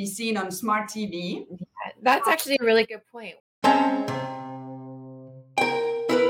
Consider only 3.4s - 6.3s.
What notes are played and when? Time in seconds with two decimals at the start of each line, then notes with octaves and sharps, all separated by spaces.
3.64 G#3 C4 C#4 E5 A5 A#5
4.08 C3
5.58 A#4 G5
6.09 E4 A#4 B4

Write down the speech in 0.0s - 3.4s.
seen on smart tv yeah, that's actually a really good point.